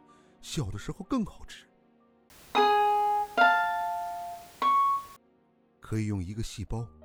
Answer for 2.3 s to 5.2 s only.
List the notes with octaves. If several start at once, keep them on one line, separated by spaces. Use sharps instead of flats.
G#4 G#5 D#6
F5 A5
C#6